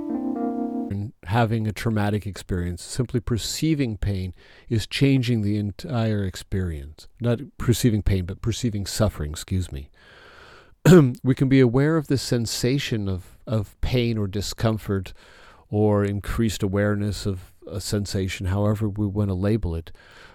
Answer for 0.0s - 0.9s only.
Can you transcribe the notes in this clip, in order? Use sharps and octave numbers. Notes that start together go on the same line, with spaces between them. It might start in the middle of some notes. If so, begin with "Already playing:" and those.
Already playing: D4 E4
A#3
C4
A#3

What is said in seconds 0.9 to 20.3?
in having a traumatic experience. Simply perceiving pain is changing the entire experience. Not perceiving pain, but perceiving suffering, excuse me. we can be aware of the sensation of, of pain or discomfort or increased awareness of a sensation, however we want to label it.